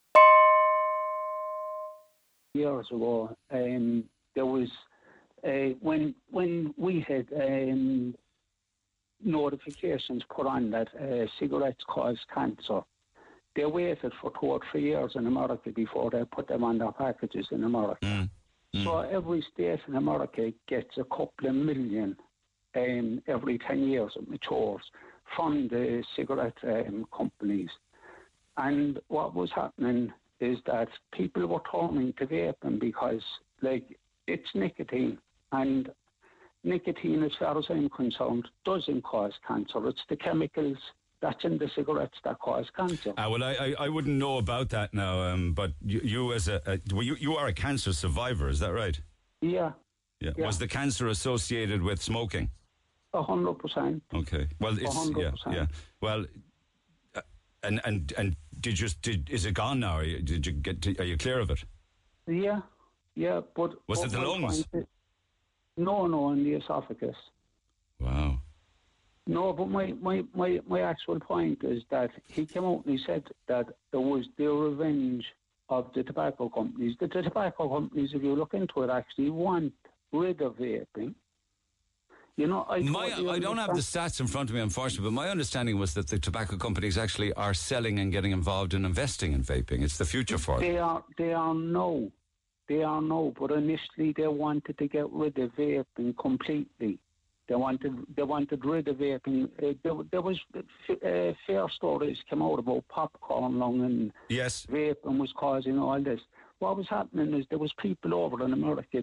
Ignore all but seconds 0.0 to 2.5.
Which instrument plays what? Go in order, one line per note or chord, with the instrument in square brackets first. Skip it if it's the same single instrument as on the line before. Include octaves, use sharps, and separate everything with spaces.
[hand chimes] D#5 C6 C#7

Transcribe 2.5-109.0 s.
years ago, um, there was uh, when when we had um, notifications put on that uh, cigarettes cause cancer. They waited for two or three years in America before they put them on their packages in America. So every state in America gets a couple of million um, every 10 years it matures from the cigarette um, companies. And what was happening is that people were turning to vaping because, like, it's nicotine. And nicotine, as far as I'm concerned, doesn't cause cancer. It's the chemicals that's in the cigarettes that cause cancer. Uh, well, I, I, I wouldn't know about that now, um, but you, you as a, a well, you, you are a cancer survivor, is that right? Yeah, Yeah. Yeah. Was the cancer associated with smoking? a hundred percent. Okay. Well, it's yeah, 100%. yeah. Well, uh, and and and did you did is it gone now? Are you, did you get? To, are you clear of it? Yeah, yeah, but Was but it the lungs? point No, no, in the esophagus. Wow. No, but my, my, my, my actual point is that he came out and he said that there was the revenge of the tobacco companies. The, the tobacco companies, if you look into it, actually want rid of vaping. You know, I My, I don't have the stats in front of me, unfortunately, but my understanding was that the tobacco companies actually are selling and getting involved in investing in vaping. It's the future for them. They are, they are no. They are no, but initially they wanted to get rid of vaping completely. They wanted, they wanted rid of vaping. Uh, there, there was uh, fair stories came out about popcorn lung and Yes. vaping was causing all this. What was happening is there was people over in America.